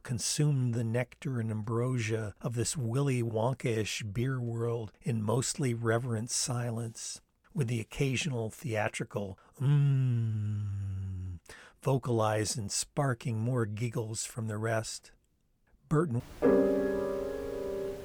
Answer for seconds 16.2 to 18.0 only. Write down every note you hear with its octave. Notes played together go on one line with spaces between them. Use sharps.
G3 C4 C#4 G#4 A#4 D5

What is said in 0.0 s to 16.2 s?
consumed the nectar and ambrosia of this Willy Wonka-ish beer world in mostly reverent silence, with the occasional theatrical mmm vocalized and sparking more giggles from the rest. Burton